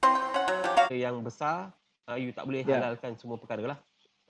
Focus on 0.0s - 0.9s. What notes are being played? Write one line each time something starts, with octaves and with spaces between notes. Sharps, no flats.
E3 C4 C6
G5
C#4 F#5
F#3
F3 G4
F#3 F#4 F5